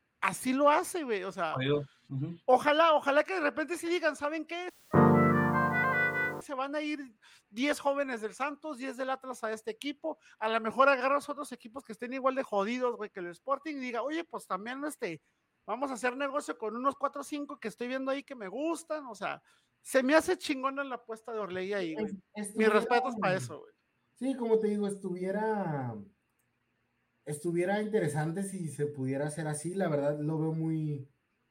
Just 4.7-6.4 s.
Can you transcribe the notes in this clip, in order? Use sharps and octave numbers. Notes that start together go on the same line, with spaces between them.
G2 D3 F3 A#3 D4 D#5
E5
D5
C5
B4
C5
B4
B4